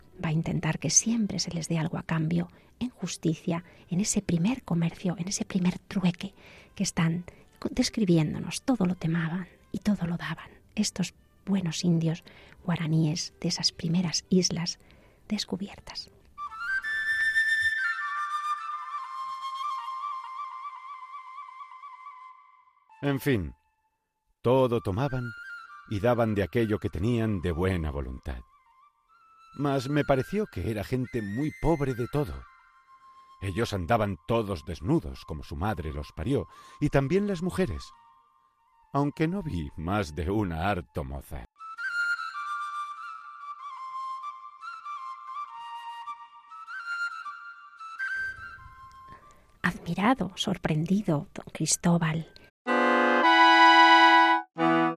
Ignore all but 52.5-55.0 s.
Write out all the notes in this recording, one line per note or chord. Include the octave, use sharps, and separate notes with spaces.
B3 D4 F4 G#4 C5
E4 F#5 G#5 B5
E3 B3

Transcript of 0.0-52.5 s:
va a intentar que siempre se les dé algo a cambio, en justicia, en ese primer comercio, en ese primer trueque que están describiéndonos. Todo lo temaban y todo lo daban. Estos buenos indios guaraníes de esas primeras islas descubiertas. En fin, todo tomaban y daban de aquello que tenían de buena voluntad. Mas me pareció que era gente muy pobre de todo. Ellos andaban todos desnudos, como su madre los parió, y también las mujeres, aunque no vi más de una harto moza. Admirado, sorprendido, don Cristóbal.